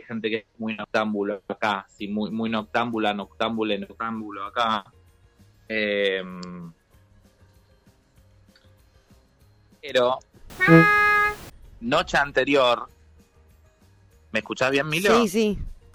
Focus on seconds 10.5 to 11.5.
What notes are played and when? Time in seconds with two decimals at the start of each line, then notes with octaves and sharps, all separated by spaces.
10.61 F#4
10.69 E3 G#4